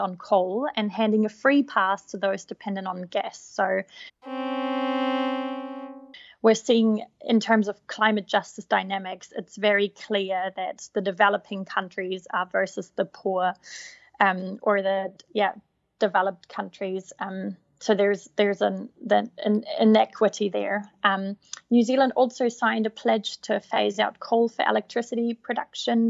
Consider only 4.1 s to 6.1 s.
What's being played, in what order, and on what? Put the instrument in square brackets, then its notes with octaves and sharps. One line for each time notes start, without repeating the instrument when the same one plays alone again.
[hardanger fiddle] C4 C#4